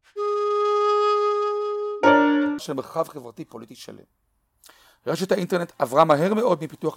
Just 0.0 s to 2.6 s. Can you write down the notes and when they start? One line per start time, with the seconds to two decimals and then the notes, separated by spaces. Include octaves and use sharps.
0.16 G#4
2.03 D4 A#4 C#5 D5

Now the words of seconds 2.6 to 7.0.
של מרחב חברתי פוליטי שלם. רשת האינטרנט עברה מהר מאוד מפיתוח